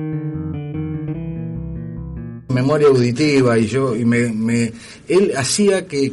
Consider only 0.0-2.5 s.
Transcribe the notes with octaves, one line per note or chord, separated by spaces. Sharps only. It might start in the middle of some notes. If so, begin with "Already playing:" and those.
Already playing: D#3
D3
F2
D3
F2 D#3
D3
D#3
C2 E3
A#2
C2
A#2
C2
A#2